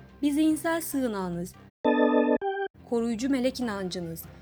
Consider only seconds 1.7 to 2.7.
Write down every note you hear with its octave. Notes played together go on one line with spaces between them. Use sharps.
B3 D4 A4 D#5 A5
G4 G5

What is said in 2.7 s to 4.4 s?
koruyucu melek inancınız,